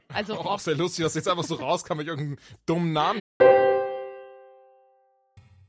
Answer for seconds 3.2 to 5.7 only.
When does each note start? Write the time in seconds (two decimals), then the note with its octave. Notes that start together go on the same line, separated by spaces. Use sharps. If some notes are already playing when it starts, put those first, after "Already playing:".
3.40 G4 C5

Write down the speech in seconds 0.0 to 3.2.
Also Oh, auch sehr lustig, dass jetzt einfach so rauskam, weil ich irgendeinen dummen Namen